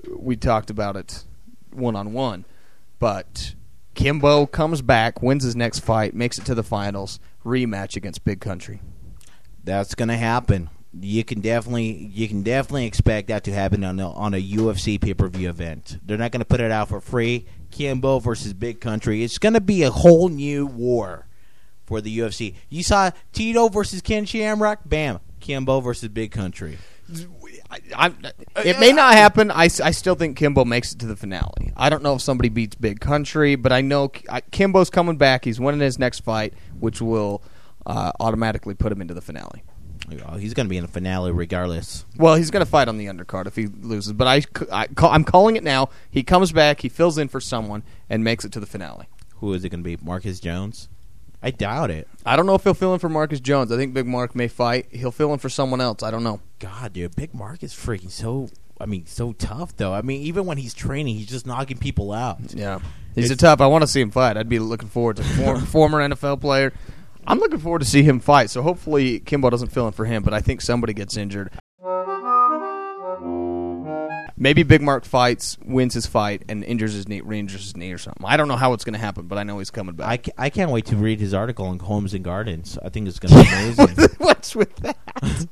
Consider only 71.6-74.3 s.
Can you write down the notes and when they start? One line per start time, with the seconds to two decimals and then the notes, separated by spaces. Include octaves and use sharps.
71.81 F#3
72.06 G4
72.21 B3
72.48 D#4
72.60 G4
73.00 F#3
73.15 F2
73.80 D#3
74.09 G#5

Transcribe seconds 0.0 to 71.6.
we talked about it one on one, but Kimbo comes back, wins his next fight, makes it to the finals, rematch against Big Country. That's going to happen. You can definitely you can definitely expect that to happen on a, on a UFC pay per view event. They're not going to put it out for free. Kimbo versus Big Country. It's going to be a whole new war for the UFC. You saw Tito versus Ken Shamrock. Bam, Kimbo versus Big Country. I, I, it may not happen. I still think Kimbo makes it to the finale. I don't know if somebody beats Big Country, but I know Kimbo's coming back. He's winning his next fight, which will uh, automatically put him into the finale. Oh, he's going to be in the finale regardless. Well, he's going to fight on the undercard if he loses, but I, c- I call, I'm calling it now. He comes back, he fills in for someone, and makes it to the finale. Who is it going to be? Marcus Jones? I doubt it. I don't know if he'll fill in for Marcus Jones. I think Big Mark may fight. He'll fill in for someone else. I don't know. God, dude, Big Mark is freaking so. I mean, so tough though. I mean, even when he's training, he's just knocking people out. Yeah, he's a tough. I want to see him fight. I'd be looking forward to for, former NFL player. I'm looking forward to see him fight. So hopefully Kimbo doesn't fill in for him. But I think somebody gets injured.